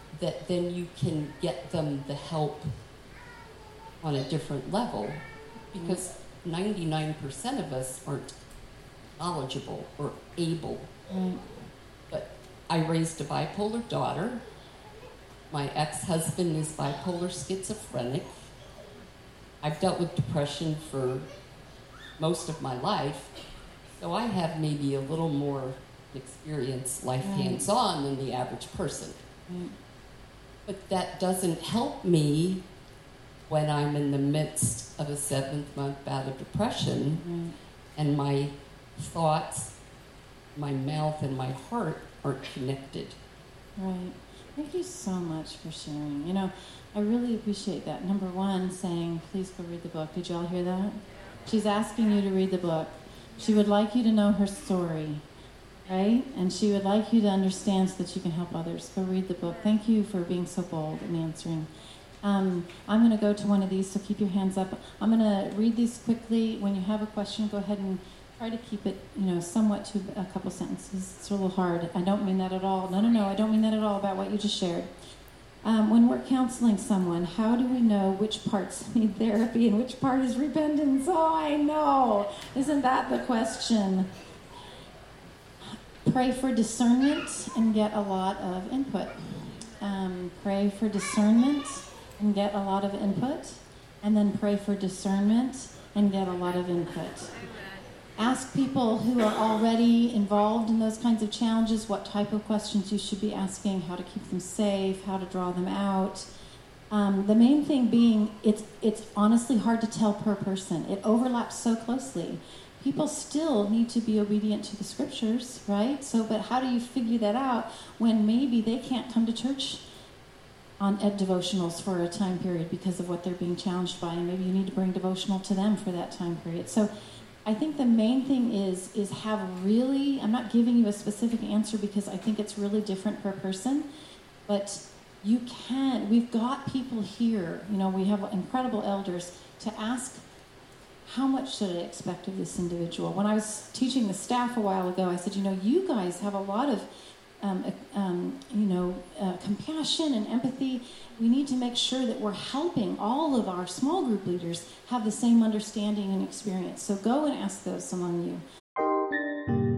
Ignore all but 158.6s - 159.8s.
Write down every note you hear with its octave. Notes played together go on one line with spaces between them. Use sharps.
D#4 G4 A#4 D#5 G5 C6
D4 A6 A#6
G2 A#2 C#3 G3 A#3 G4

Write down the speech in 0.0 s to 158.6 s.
that then you can get them the help on a different level. Because 99% of us aren't knowledgeable or able. Mm. Right. I raised a bipolar daughter. My ex husband is bipolar schizophrenic. I've dealt with depression for most of my life, so I have maybe a little more experience life mm. right. hands on than the average person. Right. But that doesn't help me when I'm in the midst of a seventh month bout of depression right. and my thoughts, my mouth, and my heart aren't connected. Right. Thank you so much for sharing. You know, I really appreciate that. Number one, saying, please go read the book. Did y'all hear that? She's asking you to read the book. She would like you to know her story, right? And she would like you to understand so that you can help others. Go read the book. Thank you for being so bold in answering. Um, I'm going to go to one of these, so keep your hands up. I'm going to read these quickly. When you have a question, go ahead and try to keep it, you know, somewhat to a couple sentences. It's a little hard. I don't mean that at all. No, no, no. I don't mean that at all about what you just shared. Um, when we're counseling someone, how do we know which parts need therapy and which part is repentance? Oh, I know. Isn't that the question? Pray for discernment and get a lot of input. Um, pray for discernment and get a lot of input. And then pray for discernment and get a lot of input ask people who are already involved in those kinds of challenges what type of questions you should be asking, how to keep them safe, how to draw them out. Um, the main thing being, it's, it's honestly hard to tell per person. It overlaps so closely. People still need to be obedient to the scriptures, right? So, but how do you figure that out when maybe they can't come to church on ed devotionals for a time period because of what they're being challenged by, and maybe you need to bring devotional to them for that time period. So I think the main thing is is have really I'm not giving you a specific answer because I think it's really different per person, but you can we've got people here, you know, we have incredible elders to ask how much should I expect of this individual? When I was teaching the staff a while ago, I said, you know, you guys have a lot of um, um, you know, uh, compassion and empathy. We need to make sure that we're helping all of our small group leaders have the same understanding and experience. So go and ask those among you